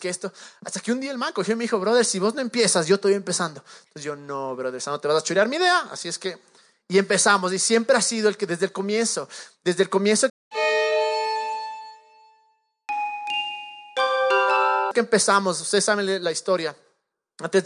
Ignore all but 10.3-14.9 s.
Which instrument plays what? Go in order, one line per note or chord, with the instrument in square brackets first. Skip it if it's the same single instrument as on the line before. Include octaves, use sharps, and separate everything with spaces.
[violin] A4 D#5
A5
[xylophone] G#5
D#7 F7
C5 G5 C6 D6 G6
G4 B5 D6 F6 G6
D5 G5 A5 E6